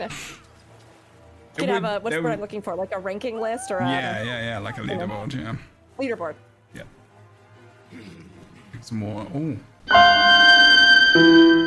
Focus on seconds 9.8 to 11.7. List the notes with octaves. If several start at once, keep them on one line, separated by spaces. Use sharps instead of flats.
F5 C6 F#6 G6
E3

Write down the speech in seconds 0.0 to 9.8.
You could have a what's it the word I'm looking for? Like a ranking list or a Yeah, yeah, yeah, like a leaderboard. Yeah. leaderboard. Yeah. Some more. Oh,